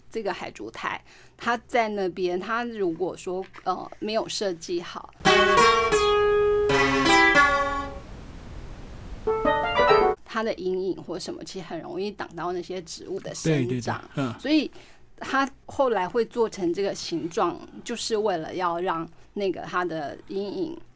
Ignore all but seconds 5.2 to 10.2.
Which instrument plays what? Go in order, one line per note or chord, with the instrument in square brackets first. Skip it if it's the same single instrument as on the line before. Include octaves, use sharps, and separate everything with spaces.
[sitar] G3 F#4
A3 A#4
G#4
C3
E4 G4
C#4
[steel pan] A4
D4 D#5
F5
B4 D5 B5 D6
G#4 A4 E5 G5 A#5 E6
F#4